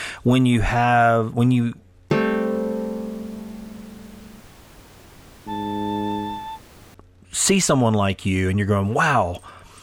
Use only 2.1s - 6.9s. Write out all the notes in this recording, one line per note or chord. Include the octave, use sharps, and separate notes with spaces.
G3 A3 C4
G#2 A5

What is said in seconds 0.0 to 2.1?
when you have, when you